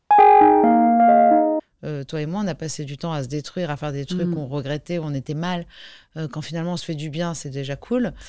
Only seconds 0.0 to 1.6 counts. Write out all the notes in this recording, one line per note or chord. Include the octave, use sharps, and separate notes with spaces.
G#5
G#4 G5
D#4
A#3 F5
A#3
F5
G#4 D#5
D#4